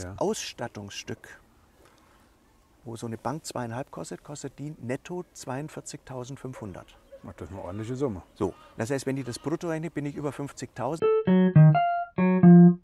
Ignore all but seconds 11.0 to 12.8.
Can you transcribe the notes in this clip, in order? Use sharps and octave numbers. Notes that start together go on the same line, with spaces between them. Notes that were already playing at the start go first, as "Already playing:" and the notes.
A4
F#3
D#3
F5
F#3
F3